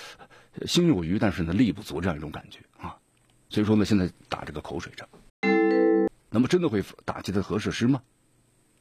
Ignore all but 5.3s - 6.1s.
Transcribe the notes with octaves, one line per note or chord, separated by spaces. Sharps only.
G3 C4 E4 A4
B4